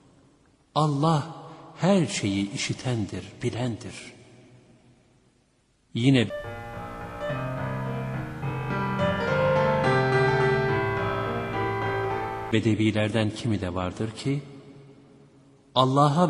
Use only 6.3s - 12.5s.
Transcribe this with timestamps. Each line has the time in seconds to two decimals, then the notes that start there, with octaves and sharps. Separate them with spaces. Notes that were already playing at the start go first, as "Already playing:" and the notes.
Already playing: D5
6.44 A#2
6.73 A#1
7.01 A#1
7.20 D5
7.29 C3 D#5
7.57 C2
7.86 A#3
8.14 D#2
8.42 F1
8.70 G3
8.99 F2 D5
9.20 A#4
9.27 G1 C5
9.55 A3 A4
9.84 C3 G4
10.12 D2 G4
10.28 A4
10.40 A3 G4
10.68 A2
10.97 A#1
11.25 A#3
11.53 A2 G4
11.82 A1 G4
12.04 G4
12.10 A1 A4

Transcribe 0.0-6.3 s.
Allah her şeyi işitendir, bilendir. Yine